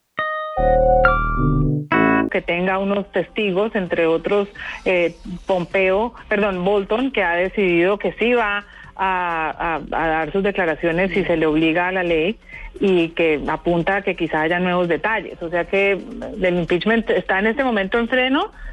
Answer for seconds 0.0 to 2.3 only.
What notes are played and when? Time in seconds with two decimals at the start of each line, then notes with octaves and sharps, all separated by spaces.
0.19 D#5
0.58 D#1 C5 C#5 F#5
1.05 D6 F6
1.37 B2 D3
1.92 A1 E4 F#4